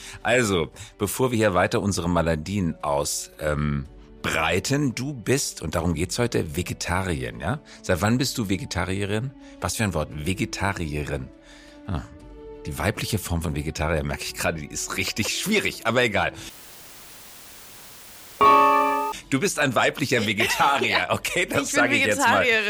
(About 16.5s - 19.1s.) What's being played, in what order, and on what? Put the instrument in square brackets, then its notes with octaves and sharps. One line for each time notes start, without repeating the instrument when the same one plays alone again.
[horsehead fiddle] C#4 D5 [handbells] G#4 A5 [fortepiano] C#6